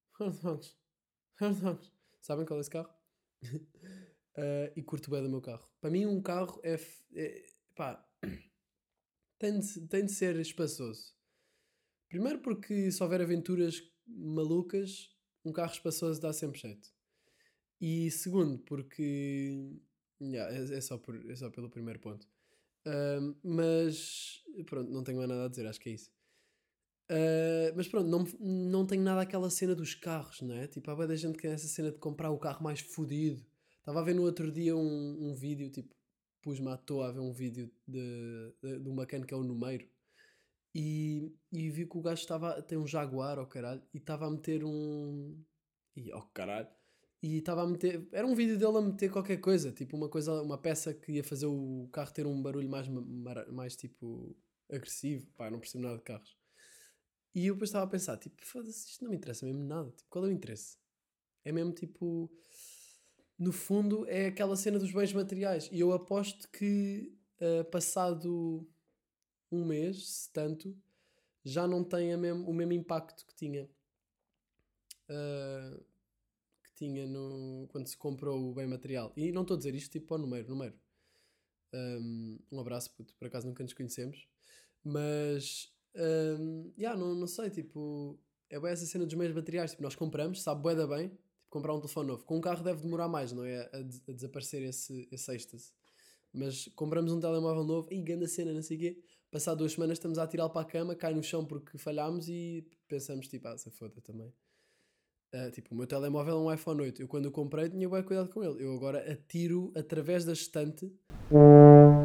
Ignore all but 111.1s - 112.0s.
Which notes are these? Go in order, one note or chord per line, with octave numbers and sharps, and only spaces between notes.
D3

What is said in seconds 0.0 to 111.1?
Fox. Sabem qual é esse carro? uh, e curto bem do meu carro. Para mim, um carro é. é pá. Tem de, tem de ser espaçoso. Primeiro, porque se houver aventuras malucas, um carro espaçoso dá sempre jeito. E segundo, porque Yeah, é, é, só por, é só pelo primeiro ponto. Uh, mas pronto, não tenho mais nada a dizer, acho que é isso. Uh, mas pronto, não, não tenho nada aquela cena dos carros, não é? Tipo, há da gente que tem essa cena de comprar o carro mais fodido. Estava a ver no outro dia um, um vídeo, tipo, pus-me à toa a ver um vídeo de, de, de um bacana que é o Numeiro. E, e vi que o gajo estava. tem um Jaguar, ao caralho, e estava a meter um. E, oh caralho e estava a meter. Era um vídeo dele a meter qualquer coisa, tipo uma coisa, uma peça que ia fazer o carro ter um barulho mais, mais tipo agressivo. Pá, não percebo nada de carros. E eu depois estava a pensar, tipo, foda-se, isto não me interessa mesmo nada. Tipo, qual é o interesse? É mesmo tipo. No fundo, é aquela cena dos bens materiais. E eu aposto que, uh, passado um mês, se tanto, já não tem mesmo, o mesmo impacto que tinha. Uh, que tinha no, quando se comprou o bem material. E não estou a dizer isto tipo ao número, número. Um, um abraço, puto, por acaso nunca nos conhecemos. Mas, um, yeah, não, não sei, tipo, é bem essa cena dos meios materiais. Tipo, nós compramos, sabe bué da bem, tipo, comprar um telefone novo. Com um carro deve demorar mais, não é? A, a desaparecer esse, esse êxtase. Mas compramos um telemóvel novo, e grande cena, não sei o quê. Passar duas semanas estamos a tirá-lo para a cama, cai no chão porque falhámos e pensamos, tipo, ah, se foda também. Uh, tipo, o meu telemóvel é um iPhone 8. Eu quando o comprei tinha bem cuidado com ele. Eu agora atiro através da estante,